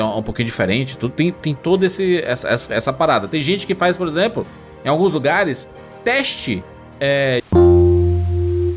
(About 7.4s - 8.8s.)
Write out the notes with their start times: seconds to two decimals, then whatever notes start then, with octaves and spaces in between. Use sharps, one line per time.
7.53 F2 F4